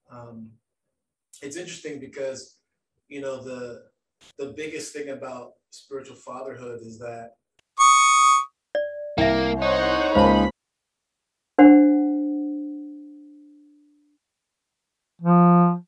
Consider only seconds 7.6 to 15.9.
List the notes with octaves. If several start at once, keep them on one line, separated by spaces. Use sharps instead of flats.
C#6 D#6
D5
C2 A#3 E5 G5
D#4 C5 C#5 F#5
C#2 G#3 A#3 C5 A5 B5
D4 C5 F#5
F3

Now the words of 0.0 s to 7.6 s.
Um, it's interesting because you know the the biggest thing about spiritual fatherhood is that